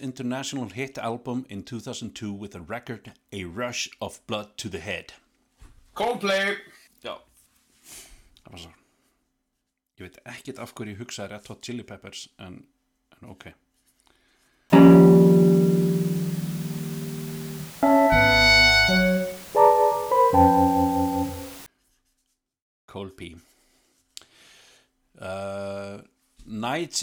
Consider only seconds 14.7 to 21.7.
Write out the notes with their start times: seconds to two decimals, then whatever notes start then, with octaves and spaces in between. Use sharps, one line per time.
14.72 D#2 F3 G3 C#4 A#5
17.83 C#4 C#5 E5 A5
18.12 G#1 B3 F#5
18.88 F#3 C#5
19.55 G#4 B4 D5 A5 A#5 D6
20.11 A#4 C5 B5
20.33 F2 C#4 B4 C5 G5 A5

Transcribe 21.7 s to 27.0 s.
Cold P. Uh, Nights